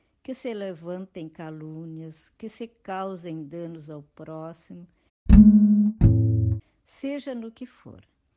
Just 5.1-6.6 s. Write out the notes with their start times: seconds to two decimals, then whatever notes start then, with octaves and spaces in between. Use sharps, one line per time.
5.29 G#3 A3
6.01 F2 A2